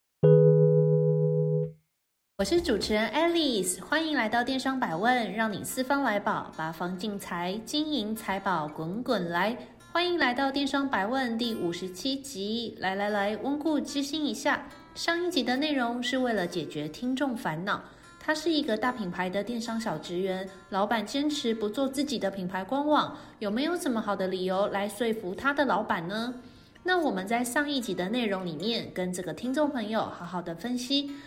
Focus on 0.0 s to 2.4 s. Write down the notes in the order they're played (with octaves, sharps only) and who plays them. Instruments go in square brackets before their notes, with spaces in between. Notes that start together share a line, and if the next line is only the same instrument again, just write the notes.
[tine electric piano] D#3 G#4 B4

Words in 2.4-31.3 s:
我是主持人 Alice，欢迎来到电商百问，让你四方来宝，八方进财，金银财宝滚滚来。欢迎来到电商百问第五十七集，来来来，温故知新一下。上一集的内容是为了解决听众烦恼，他是一个大品牌的电商小职员，老板坚持不做自己的品牌官网，有没有什么好的理由来说服他的老板呢？那我们在上一集的内容里面，跟这个听众朋友好好的分析